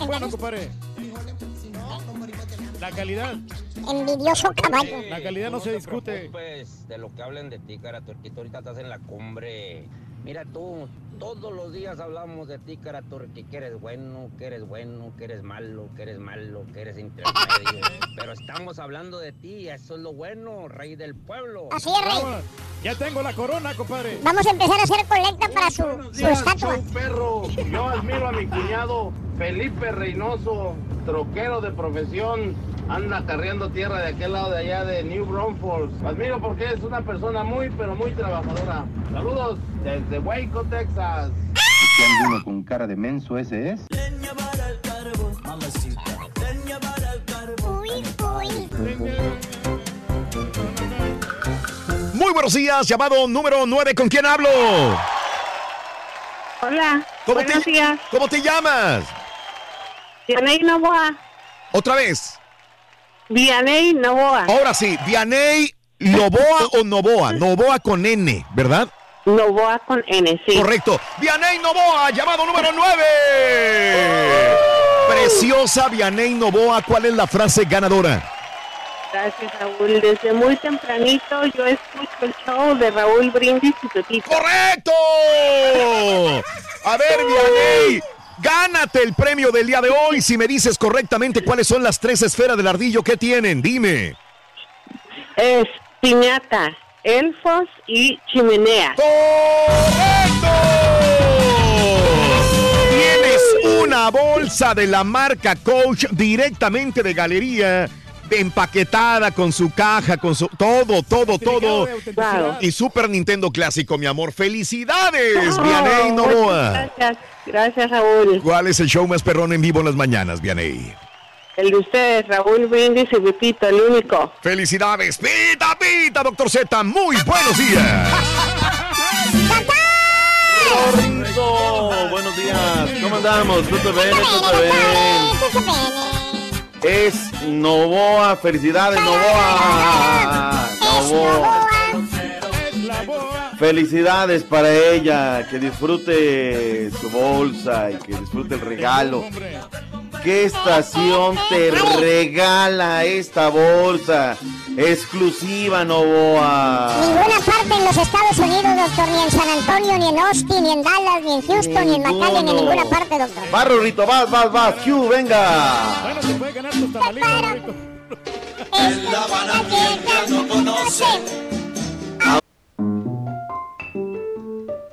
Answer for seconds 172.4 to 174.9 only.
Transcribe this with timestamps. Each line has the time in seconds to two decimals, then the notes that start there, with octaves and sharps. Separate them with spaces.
172.79 G#2
173.05 B2
173.27 F5
173.49 C6
173.80 E7
173.95 G3
174.14 A4
174.36 A3
174.68 D5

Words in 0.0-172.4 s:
bueno, compadre? La calidad. Envidioso caballo. La calidad no se discute. preocupes de lo que hablen de ti, cara Turquito. Ahorita estás en la cumbre. Mira tú, todos los días hablamos de ti, cara Turqui, que eres bueno, que eres bueno, que eres malo, que eres malo, que eres intermedio. Pero estamos hablando de ti, eso es lo bueno, rey del pueblo. Así es, rey. Vamos, Ya tengo la corona, compadre. Vamos a empezar a hacer colecta para su, su estatua. perro. Yo admiro a mi cuñado Felipe Reynoso, troquero de profesión. Anda carriendo tierra de aquel lado de allá de New Braunfels. Lo admiro porque es una persona muy, pero muy trabajadora. Saludos desde Waco, Texas. ¿Qué uno con cara de menso ese es? Muy buenos días, llamado número 9, ¿con quién hablo? Hola. ¿Cómo buenos te, días. ¿Cómo te llamas? Vianey Novoa. Otra vez. Vianey Novoa. Ahora sí, Vianey Loboa o Novoa. Novoa con N, ¿verdad? Novoa con N, sí. Correcto. Vianey Novoa, llamado número 9. Preciosa Vianey Novoa, ¿cuál es la frase ganadora? Gracias, Raúl. Desde muy tempranito yo escucho el show de Raúl Brindis y Pepito. ¡Correcto! A ver, Vianey, gánate el premio del día de hoy si me dices correctamente cuáles son las tres esferas del ardillo que tienen. Dime. Es piñata, elfos y chimenea. Tienes una bolsa de la marca Coach directamente de galería. Empaquetada con su caja, con su todo, todo, todo. Claro. Y Super Nintendo clásico, mi amor. ¡Felicidades, Oh, Vianey Novoa! Gracias, gracias, Raúl. ¿Cuál es el show más perrón en vivo en las mañanas, Vianey? El de ustedes, Raúl Brindis y Pepito, el único. ¡Felicidades! ¡Pita, pita, doctor Z! ¡Muy buenos días! Buenos días. ¿Cómo andamos? ¿Tú te ven? ¿Tú te ven? Es Novoa. Felicidades, Novoa. Novoa. Felicidades para ella. Que disfrute su bolsa y que disfrute el regalo. ¿Qué estación te regala esta bolsa? Exclusiva, Novoa. Ninguna parte en los Estados Unidos, doctor, ni en San Antonio, ni en Austin, ni en Dallas, ni en Houston, ni en McAllen, ni en ninguna parte, doctor. Va, Rorrito, vas, vas, vas. Q, venga. Bueno, se puede ganar tus tamalitos. En La Habana no conoce A